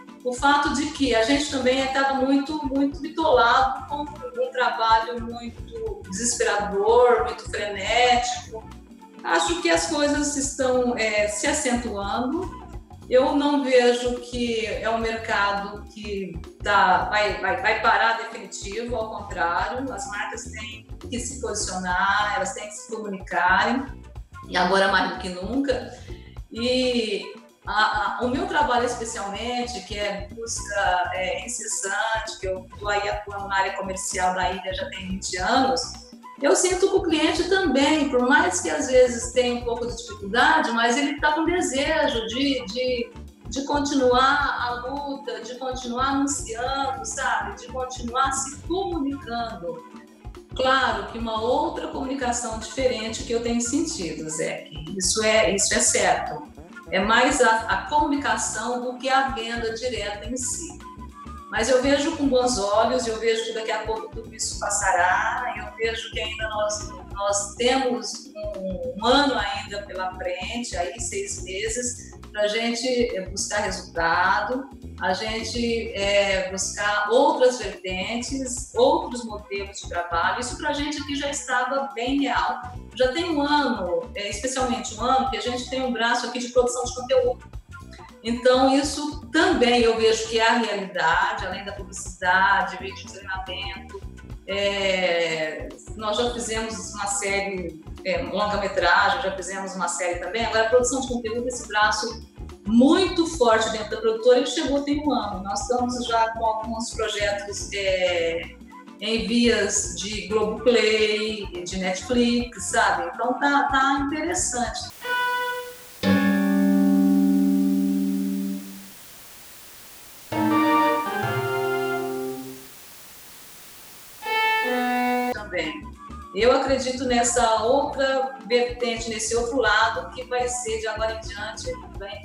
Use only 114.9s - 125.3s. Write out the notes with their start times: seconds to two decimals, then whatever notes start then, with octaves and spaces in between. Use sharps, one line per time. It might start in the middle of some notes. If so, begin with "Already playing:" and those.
115.02 B4
116.03 G3 C#4 D4 C#5
120.32 A3 D#4
120.51 D4 A#4 D5
121.06 G#3 G4
121.23 C3 F4
124.23 A4
124.66 B3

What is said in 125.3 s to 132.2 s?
também. Eu acredito nessa outra vertente, nesse outro lado, que vai ser de agora em diante bem,